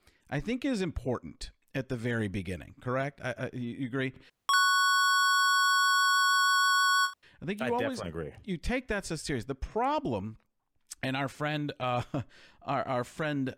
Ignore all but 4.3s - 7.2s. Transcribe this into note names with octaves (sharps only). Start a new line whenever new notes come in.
C#6 F#6